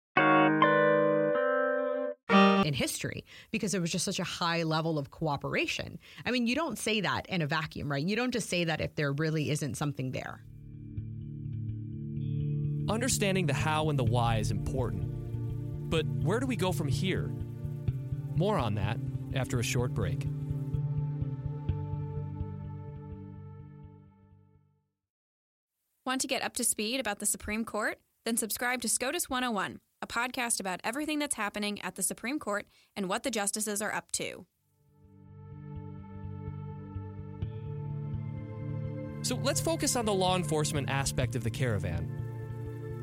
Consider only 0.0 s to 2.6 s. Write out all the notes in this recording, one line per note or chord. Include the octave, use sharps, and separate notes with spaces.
D#3 G#3 D#4 F#4 C#5 F5
B4 D5 C6
C4
G3 A#4 D#5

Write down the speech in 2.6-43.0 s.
in history because there was just such a high level of cooperation. I mean, you don't say that in a vacuum, right? You don't just say that if there really isn't something there. Understanding the how and the why is important. But where do we go from here? More on that after a short break. Want to get up to speed about the Supreme Court? Then subscribe to SCOTUS 101, a podcast about everything that's happening at the Supreme Court and what the justices are up to. So let's focus on the law enforcement aspect of the caravan.